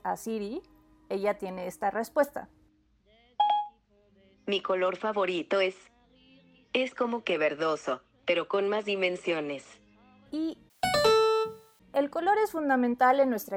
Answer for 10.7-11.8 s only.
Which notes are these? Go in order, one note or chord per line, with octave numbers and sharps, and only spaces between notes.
F#5
D5
A4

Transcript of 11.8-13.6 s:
el color es fundamental en nuestra